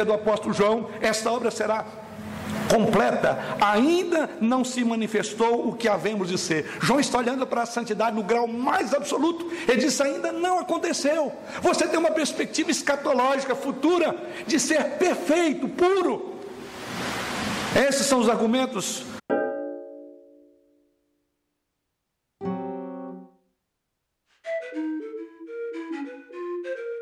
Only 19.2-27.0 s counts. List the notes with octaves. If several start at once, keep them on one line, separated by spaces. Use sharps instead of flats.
D4 F4 A4 B4 C#5 D#5
F#3 C4 G4
E5
B4
D#4
A4
E4
A#4
E4
C#4
B4
F4
C5
A#4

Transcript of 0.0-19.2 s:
do apóstolo João, esta obra será completa, ainda não se manifestou o que havemos de ser. João está olhando para a santidade no grau mais absoluto. Ele diz: ainda não aconteceu. Você tem uma perspectiva escatológica futura de ser perfeito, puro. Esses são os argumentos